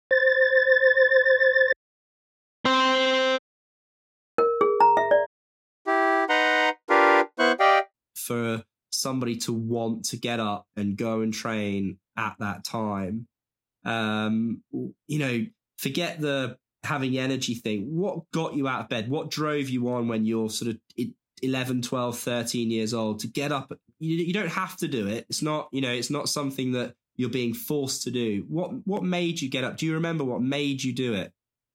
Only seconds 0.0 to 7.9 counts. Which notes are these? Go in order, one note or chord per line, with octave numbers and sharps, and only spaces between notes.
C5 A6
C4 C5
A#4
G#4
A#5
E5
D5
E4 G4
D#4 B4 F#5 A#5 C6
D4 F4 G4 A#4 B4 F5
B3 E4 C5 C#6 F#6
G4 D5 D#5 F5 G5